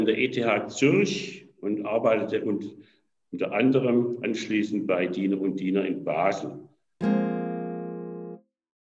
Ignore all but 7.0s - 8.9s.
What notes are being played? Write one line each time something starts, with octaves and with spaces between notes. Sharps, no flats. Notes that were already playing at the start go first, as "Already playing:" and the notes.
F3 G#3 A#3 C4